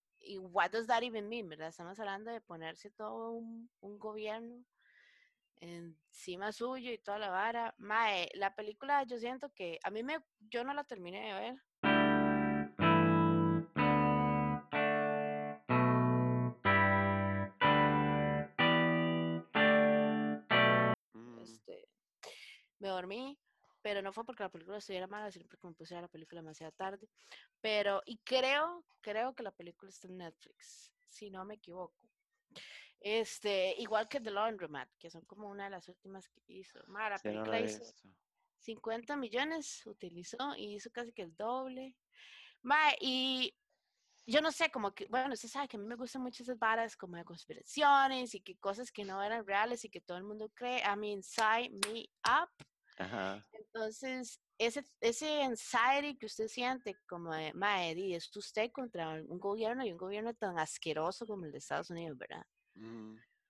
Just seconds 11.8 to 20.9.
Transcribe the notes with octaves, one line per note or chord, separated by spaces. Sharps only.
D2 D3 G3 E4 G4
G2 E3 A3 E4
D2 D3 B3
D3 A3 D4
B1 B2 A3
G2 G3 E4 G4
D2 D3 G3 D4 B4
E3 B3 G4 D5
D3 A3 D4 G4 D5
B1 B2 A3 G4 D5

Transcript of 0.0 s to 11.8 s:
y what does that even mean, ¿verdad? Estamos hablando de ponerse todo un, un gobierno encima suyo y toda la vara. Mae, la película yo siento que a mí me, yo no la terminé de ver,